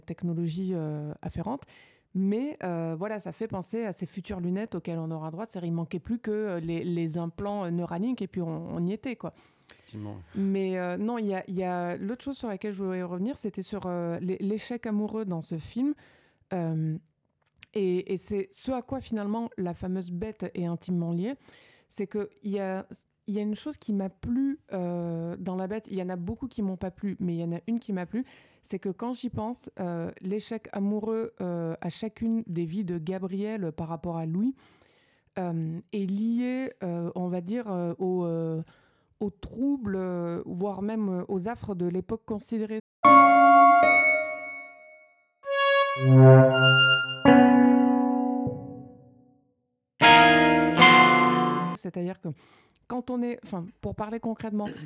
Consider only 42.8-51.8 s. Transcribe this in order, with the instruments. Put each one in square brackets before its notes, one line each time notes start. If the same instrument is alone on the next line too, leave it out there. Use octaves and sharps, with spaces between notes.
[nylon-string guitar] C#4 D4 [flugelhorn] F5 [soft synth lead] C#6
[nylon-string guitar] D#5 [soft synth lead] C#7
[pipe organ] C#5
C3
F6
[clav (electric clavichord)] B3 C#4
[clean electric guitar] E2 D#4 A#4 F5 G#5
D3 F3 B3 F#4 C6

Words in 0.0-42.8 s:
technologie afférente. Mais euh, voilà, ça fait penser à ces futures lunettes auxquelles on aura droit. C'est-à-dire, il manquait plus que les, les implants Neuralink et puis on, on y était, quoi. Mais euh, non, il y a, l'autre chose sur laquelle je voulais revenir, c'était sur euh, l'é- l'échec amoureux dans ce film. Euh, et c'est ce à quoi finalement la fameuse bête est intimement liée. C'est qu'il y a, une chose qui m'a plu dans la bête. Il y en a beaucoup qui m'ont pas plu, mais il y en a une qui m'a plu. C'est que quand j'y pense, l'échec amoureux à chacune des vies de Gabriel par rapport à Louis est lié, on va dire, au. Aux troubles, euh, voire même euh, aux affres de l'époque considérée.